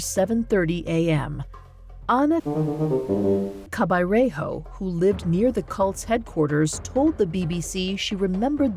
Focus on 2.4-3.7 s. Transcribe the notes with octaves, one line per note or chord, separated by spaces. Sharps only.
D3
D#3
D3
D#3
C3
G2
G#2
G2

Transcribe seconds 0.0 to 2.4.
7:30 a.m. Ana